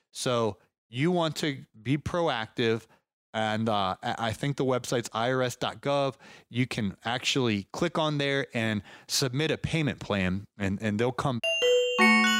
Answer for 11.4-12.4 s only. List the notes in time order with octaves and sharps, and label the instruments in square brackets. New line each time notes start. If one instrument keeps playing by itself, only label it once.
[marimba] E5 [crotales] F7
[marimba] B4 [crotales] G7
[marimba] A3 F#4 F#5 [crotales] C#6 A#6 C#7
[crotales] F#6 F#7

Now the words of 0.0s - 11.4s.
So you want to be proactive. And uh, I think the website's irs.gov. You can actually click on there and submit a payment plan, and, and they'll come